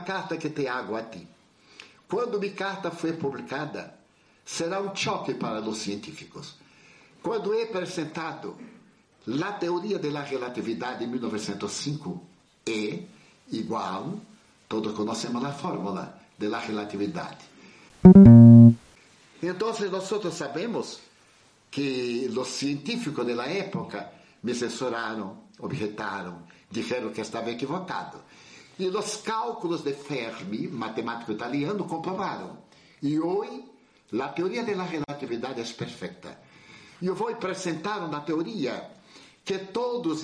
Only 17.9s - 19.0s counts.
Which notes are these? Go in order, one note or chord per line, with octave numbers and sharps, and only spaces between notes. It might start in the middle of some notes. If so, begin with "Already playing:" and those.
F#3
G3
A#2